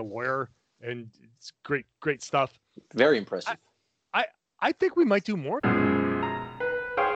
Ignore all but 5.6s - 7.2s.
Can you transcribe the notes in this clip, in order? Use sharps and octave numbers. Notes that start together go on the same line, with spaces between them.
F#2 B2 F3 G#3 F6
A#5
B4
G#4 C5 C#5 F5 G5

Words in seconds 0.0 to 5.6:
a lawyer, and it's great great stuff. Very impressive. I I, I think we might do more